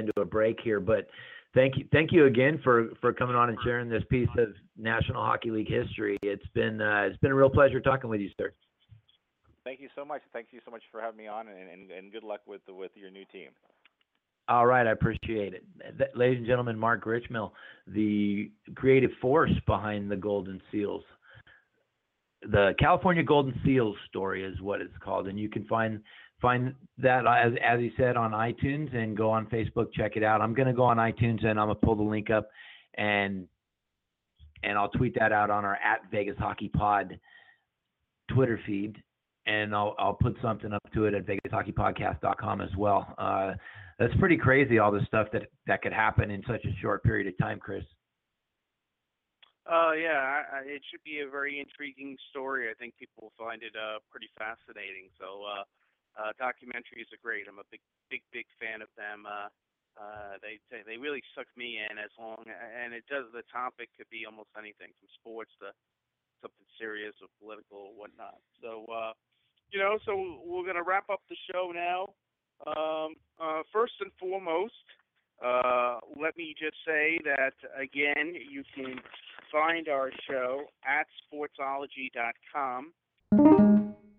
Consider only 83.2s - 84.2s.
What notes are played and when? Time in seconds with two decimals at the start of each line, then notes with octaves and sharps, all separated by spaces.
83.32 G#3
83.39 D4
83.45 D#4
83.52 G4
83.58 G#3